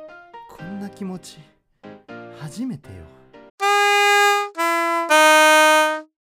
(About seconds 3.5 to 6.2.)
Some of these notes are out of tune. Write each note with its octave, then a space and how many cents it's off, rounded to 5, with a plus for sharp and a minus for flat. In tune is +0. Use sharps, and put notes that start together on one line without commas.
G#4 -30
E4 +35
D#4 -10